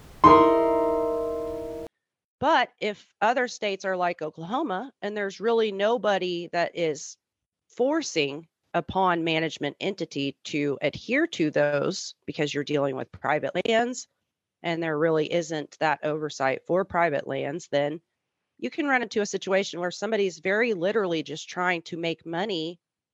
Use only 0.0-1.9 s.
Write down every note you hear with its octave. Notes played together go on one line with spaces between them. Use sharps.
D#4 E4 A#4 C6